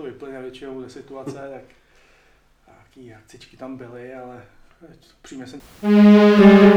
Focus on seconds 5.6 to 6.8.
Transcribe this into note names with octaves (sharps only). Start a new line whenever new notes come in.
G#3
G3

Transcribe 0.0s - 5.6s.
vyplyne většinou ze situace, tak nějaký akcičky tam byly, ale přímě jsem